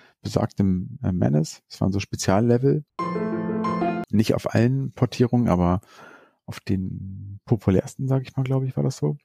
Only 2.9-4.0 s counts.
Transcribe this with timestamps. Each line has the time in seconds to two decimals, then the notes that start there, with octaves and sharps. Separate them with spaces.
2.99 F3 C6
3.15 A3
3.32 F3
3.49 A3
3.64 F3 C6
3.81 F4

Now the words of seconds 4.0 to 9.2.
Nicht auf allen Portierungen, aber auf den populärsten, sage ich mal, glaube ich, war das so.